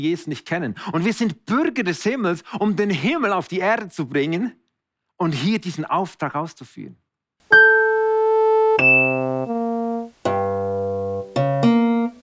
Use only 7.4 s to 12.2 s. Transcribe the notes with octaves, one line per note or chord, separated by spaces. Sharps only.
A4 G6
C3 E7
A#3
G2
C#3
A#3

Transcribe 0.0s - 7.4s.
Jesus nicht kennen. Und wir sind Bürger des Himmels, um den Himmel auf die Erde zu bringen und hier diesen Auftrag auszuführen.